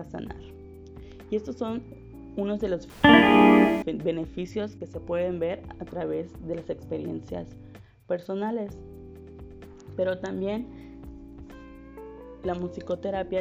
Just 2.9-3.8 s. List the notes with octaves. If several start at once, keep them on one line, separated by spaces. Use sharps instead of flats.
G3 A#3 D4 E4 G#4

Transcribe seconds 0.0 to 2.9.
a sanar. Y estos son unos de los